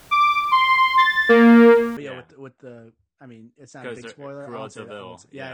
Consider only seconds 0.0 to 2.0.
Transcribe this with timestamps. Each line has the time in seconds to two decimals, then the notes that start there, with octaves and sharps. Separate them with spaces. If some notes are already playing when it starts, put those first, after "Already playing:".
0.11 D6
0.51 C6
0.98 A6
1.29 A#3